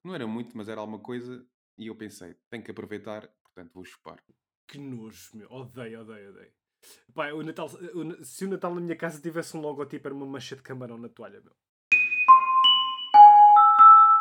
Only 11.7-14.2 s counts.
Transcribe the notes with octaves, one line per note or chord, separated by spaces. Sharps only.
D#7
C6
F#7
G#5
E6
E6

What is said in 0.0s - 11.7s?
Não era muito, mas era alguma coisa. E eu pensei, tenho que aproveitar, portanto vou chupar. Que nojo, meu. Odeio, odeio, odeio. Pá, o Natal, o- se o Natal na minha casa tivesse um logotipo, era uma mancha de camarão na toalha, meu.